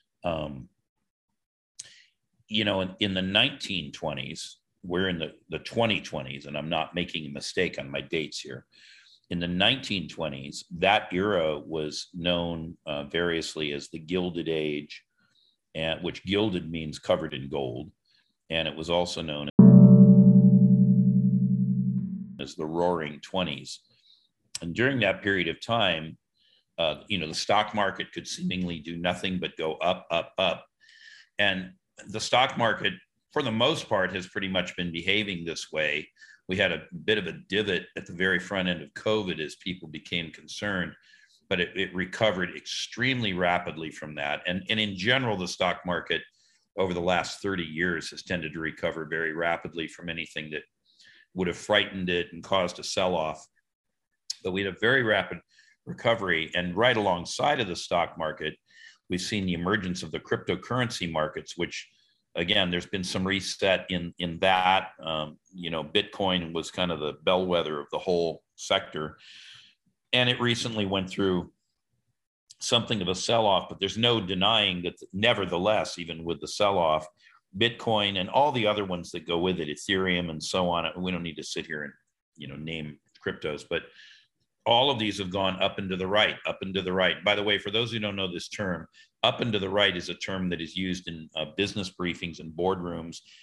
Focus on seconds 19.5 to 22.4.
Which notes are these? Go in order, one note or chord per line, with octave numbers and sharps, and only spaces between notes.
C3 F#3 G3 A3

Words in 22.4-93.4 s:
as the Roaring 20s and during that period of time, uh, you know, the stock market could seemingly do nothing but go up, up, up. And the stock market, for the most part, has pretty much been behaving this way. We had a bit of a divot at the very front end of COVID as people became concerned, but it, it recovered extremely rapidly from that. And, and in general, the stock market over the last 30 years has tended to recover very rapidly from anything that would have frightened it and caused a sell off but we had a very rapid recovery. And right alongside of the stock market, we've seen the emergence of the cryptocurrency markets, which again, there's been some reset in in that. Um, you know, Bitcoin was kind of the bellwether of the whole sector, and it recently went through something of a sell-off. But there's no denying that, nevertheless, even with the sell-off, Bitcoin and all the other ones that go with it, Ethereum and so on. We don't need to sit here and you know name cryptos, but all of these have gone up and to the right, up and to the right. By the way, for those who don't know this term, up and to the right is a term that is used in uh, business briefings and boardrooms.